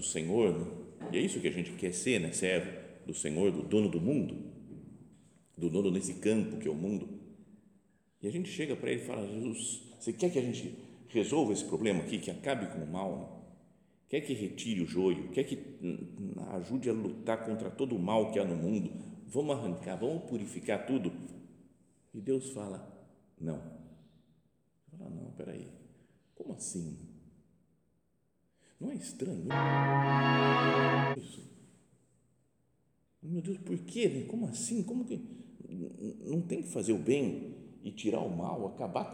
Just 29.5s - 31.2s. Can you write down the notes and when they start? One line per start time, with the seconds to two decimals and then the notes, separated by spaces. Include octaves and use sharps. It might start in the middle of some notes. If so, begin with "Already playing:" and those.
Already playing: C#3 E3 A#3 D#4 A#4
30.04 B3 E4 G#4 C#5
30.73 C#3